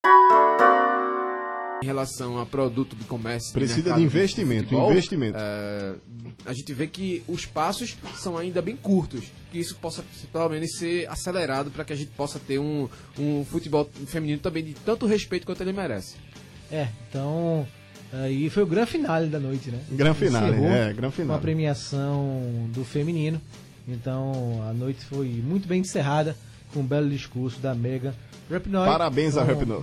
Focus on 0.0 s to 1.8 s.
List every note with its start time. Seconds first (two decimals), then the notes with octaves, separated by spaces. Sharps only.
0.04 F#4 G#5 B5
0.30 A3 D4
0.59 A#3 C4 F#4 D5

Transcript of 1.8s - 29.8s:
relação a produto de comércio. de Precisa mercado de investimento, futebol, investimento. é, a gente vê que os passos são ainda bem curtos, que isso possa pelo menos ser acelerado para que a gente possa ter um, um futebol feminino também de tanto respeito quanto ele merece. É, então. Aí foi o grande finale da noite, né? Gran finale, Encerrou é, gran Com finale. a premiação do feminino. Então a noite foi muito bem encerrada com um belo discurso da Megan Rapinoe. Parabéns a Então, Rapinoe.